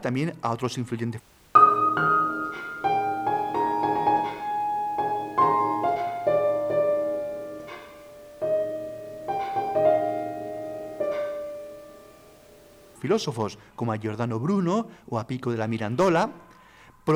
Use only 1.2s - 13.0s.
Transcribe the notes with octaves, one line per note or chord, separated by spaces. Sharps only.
D#6
F6
G5
G#5
A#5
G#5
A#5
G#5
G#5
C6
A#5
F5
D5
D5
D#5
G5
G5
D#5
F5
D5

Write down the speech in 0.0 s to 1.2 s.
también a otros influyentes